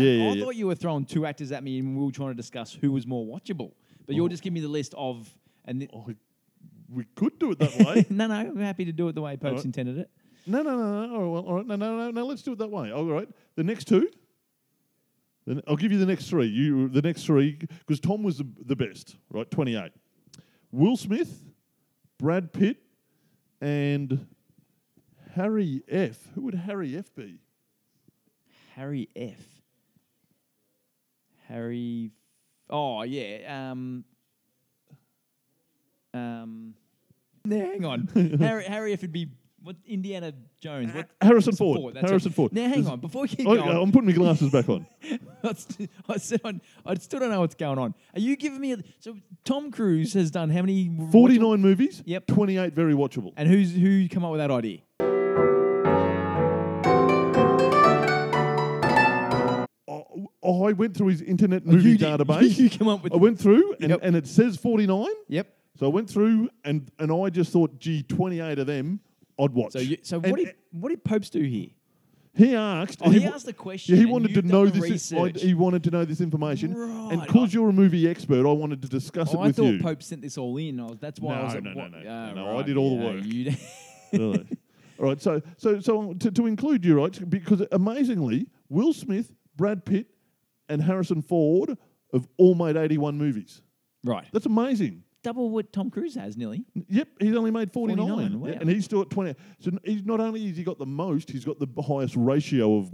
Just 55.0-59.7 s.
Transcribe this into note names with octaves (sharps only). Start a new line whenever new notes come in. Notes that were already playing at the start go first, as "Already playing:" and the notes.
Already playing: F#3 B3 E4 G4
F#3 B3 E4 G4
F#2 E3 A3
F#2 E3 A3
A2 E3 G3 C4 F#4 F#5
D5
A2 E3 G3 C4 F#4 C5
C5
D5
D3 A3 D4 F#4 E5
G5
F#5
D3 A3 D4 F#4 B5
B5
C2 B2 F#3 A5
B5
A5
C2 B2 F#3 B5
B5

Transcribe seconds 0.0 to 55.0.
Yeah, yeah, I yeah. thought you were throwing two actors at me and we were trying to discuss who was more watchable. But you're Oh. just giving me the list of... and th- Oh, we could do it that way. No, no, I'm happy to do it the way Popes right. intended it. no, no, no, no. All right, all right. No, no, no, no. Let's do it that way. All right. The next two. Then I'll give you the next three. You the next three because Tom was the, the best, right? Twenty eight. Will Smith, Brad Pitt, and Harry F. Who would Harry F. be? Harry F. Harry... Oh, yeah. Um... Um... Hang on. Harry, Harry F would be what Indiana Jones? What Harrison Ford. that's Harrison it. Ford. Now hang on, before we keep Oh, going, I'm putting my glasses back on. I st- I said I, I still don't know what's going on. Are you giving me a, so Tom Cruise has done how many? 49 movies. Yep. 28 very watchable. And who's who come up with that idea?